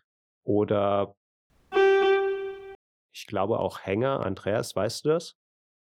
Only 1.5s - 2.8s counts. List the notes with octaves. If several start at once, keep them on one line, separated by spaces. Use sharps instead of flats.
G4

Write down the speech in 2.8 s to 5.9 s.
ich glaube auch Hänger. Andreas, weißt du das?